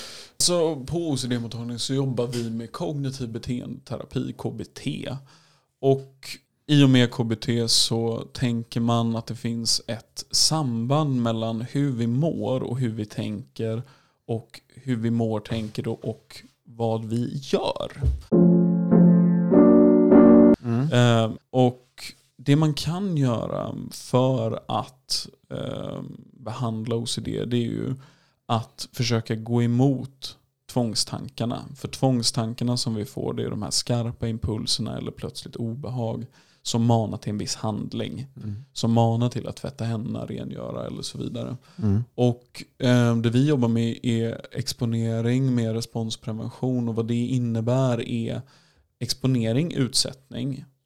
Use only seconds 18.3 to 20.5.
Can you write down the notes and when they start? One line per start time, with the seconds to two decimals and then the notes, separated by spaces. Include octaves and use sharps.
18.32 F3 A3 C#4 F4
18.91 F3 A3 C#4 F4
19.51 F#3 A#3 D4
20.10 F#3 A#3 D4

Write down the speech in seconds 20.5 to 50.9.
Eh, och det man kan göra för att eh, behandla OCD det är ju att försöka gå emot tvångstankarna. För tvångstankarna som vi får det är de här skarpa impulserna eller plötsligt obehag som manar till en viss handling. Som manar till att tvätta händerna, rengöra eller så vidare. Mm. Och eh, det vi jobbar med är exponering med responsprevention och vad det innebär är exponering, utsättning,